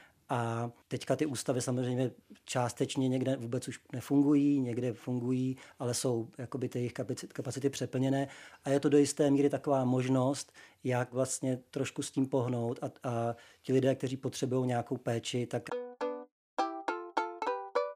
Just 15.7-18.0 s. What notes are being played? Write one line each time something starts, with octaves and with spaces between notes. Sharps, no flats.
B3
B3 D4
E4 G4
F4 A4
F4 A4
A4
G4 B4
B4 D5